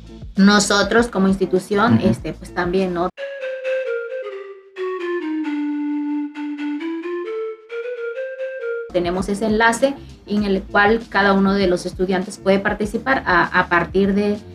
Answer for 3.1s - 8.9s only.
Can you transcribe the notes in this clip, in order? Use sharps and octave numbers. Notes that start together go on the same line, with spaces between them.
C#5
C5
C5
A#4
C5
G#4
G4
F#4
F4
D#4
D4
D4
D4
E4
F4
A4
A#4
B4
A#4
C5
C5
A#4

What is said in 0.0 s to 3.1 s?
nosotros como institución, este, pues también ¿no?